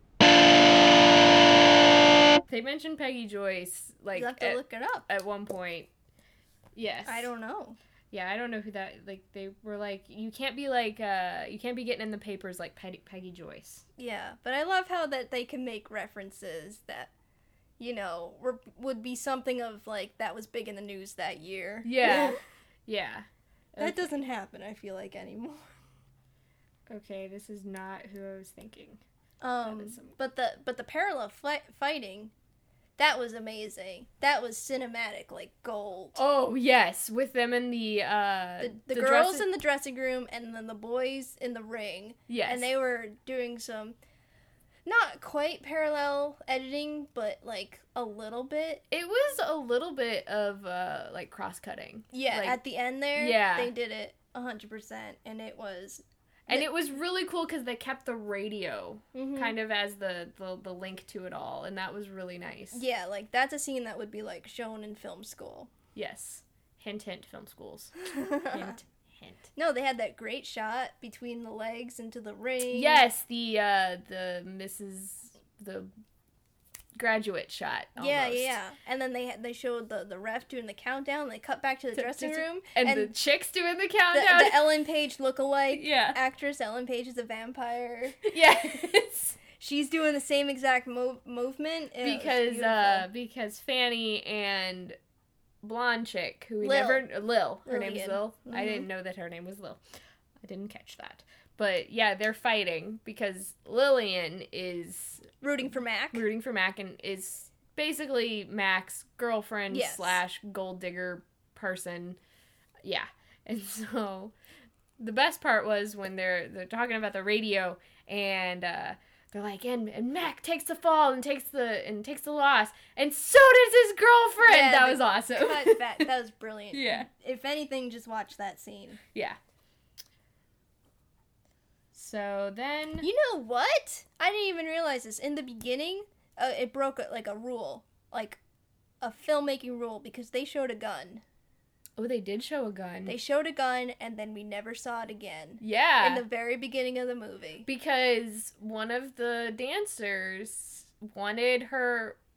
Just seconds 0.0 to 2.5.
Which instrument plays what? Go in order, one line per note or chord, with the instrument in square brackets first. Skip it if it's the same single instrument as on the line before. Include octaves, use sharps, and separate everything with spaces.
[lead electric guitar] D4 F4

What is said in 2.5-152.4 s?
They mentioned Peggy Joyce like you have to at, look it up. at one point. Yes. I don't know. Yeah, I don't know who that. Like, they were like, you can't be like, uh, you can't be getting in the papers like Peggy, Peggy Joyce. Yeah, but I love how that they can make references that, you know, were, would be something of like that was big in the news that year. Yeah. yeah. that doesn't happen. I feel like anymore. Okay, this is not who I was thinking. Um, some- but the but the parallel fi- fighting, that was amazing. That was cinematic, like gold. Oh yes, with them in the uh the, the, the girls dressing- in the dressing room and then the boys in the ring. Yes. And they were doing some not quite parallel editing, but like a little bit. It was a little bit of uh like cross cutting. Yeah, Like- at the end there, Yeah. they did it 100% and it was and it was really cool because they kept the radio Mhm. kind of as the, the the link to it all, and that was really nice. yeah, like that's a scene that would be like shown in film school. Yes. Hint, hint, film schools. Hint, hint. no, they had that great shot between the legs into the ring. Yes, the uh the Mrs. the graduate shot. Yeah, yeah, yeah. And then they they showed the, the ref doing the countdown. They cut back to the dressing room, and, and, the chicks doing the the, countdown. the Ellen Page lookalike Yeah. actress Ellen Page is a vampire. yes. She's doing the same exact mo- movement It because uh because Fanny and blonde chick who we Lil. never Lil her name is Lil I Mhm. didn't know that her name was Lil I didn't catch that but yeah they're fighting because Lillian is rooting for Mac. rooting for Mac and is basically Mac's girlfriend Yes. slash gold digger person yeah and so the best part was when they're they're talking about the radio and uh they're like and, and Mac takes the fall and takes the and takes the loss and so does his girlfriend Yeah, that was awesome back. That was brilliant. yeah If anything, just watch that scene. yeah so then You know what? I didn't even realize this in the beginning. Uh, it broke a, like a rule, like a filmmaking rule, because they showed a gun. oh they did show a gun They showed a gun, and then we never saw it again. yeah In the very beginning of the movie. because one of the dancers wanted her